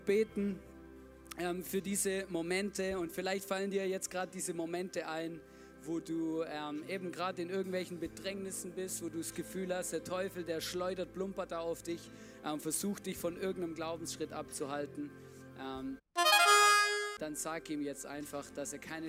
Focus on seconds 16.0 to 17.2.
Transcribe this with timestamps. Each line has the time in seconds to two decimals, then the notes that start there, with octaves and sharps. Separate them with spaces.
16.17 F4
16.25 D#5
16.32 G#5
16.39 F5
16.46 G#4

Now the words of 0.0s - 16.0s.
beten ähm, für diese Momente. Und vielleicht fallen dir jetzt gerade diese Momente ein, wo du ähm, eben gerade in irgendwelchen Bedrängnissen bist, wo du das Gefühl hast, der Teufel, der schleudert Blumpata auf dich, ähm, versucht dich von irgendeinem Glaubensschritt abzuhalten. Ähm,